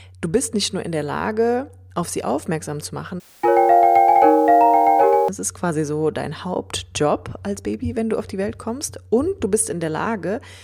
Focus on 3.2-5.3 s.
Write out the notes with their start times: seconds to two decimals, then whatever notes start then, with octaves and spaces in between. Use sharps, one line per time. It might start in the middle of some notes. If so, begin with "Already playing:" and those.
3.43 F4 A#4 C#5 G#5
3.57 G5
3.69 F5
3.83 G5
3.95 G5
4.08 G#5
4.16 G5
4.22 D#4 A#4 C#5 G#5
4.48 F5
4.61 A#5
4.74 G5
4.87 G5
4.99 G4 A#4 C#5 G#5
5.13 G#5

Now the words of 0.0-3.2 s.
du bist nicht nur in der Lage, auf sie aufmerksam zu machen.